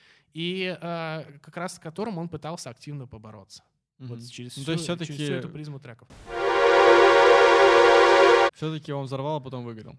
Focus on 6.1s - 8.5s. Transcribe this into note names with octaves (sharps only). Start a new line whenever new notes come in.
F4 G4 A#4 B4 C#5